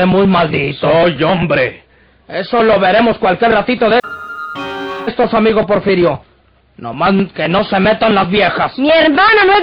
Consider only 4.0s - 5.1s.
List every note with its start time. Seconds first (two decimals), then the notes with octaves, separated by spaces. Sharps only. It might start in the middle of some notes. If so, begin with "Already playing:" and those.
4.04 D#6 F6
4.56 F#3 C#4 G4 D#7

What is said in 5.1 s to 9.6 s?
estos, amigo Porfirio. Nomás que no se metan las viejas. Mi hermano no es